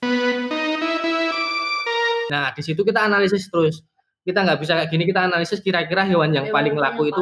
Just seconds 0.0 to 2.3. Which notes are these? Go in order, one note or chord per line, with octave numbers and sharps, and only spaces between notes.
B3
D#4
E4
E4
D6
A#4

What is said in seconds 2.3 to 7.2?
Nah, di situ kita analisis terus, kita nggak bisa kayak gini, kita analisis kira-kira hewan yang Hewan paling yang laku itu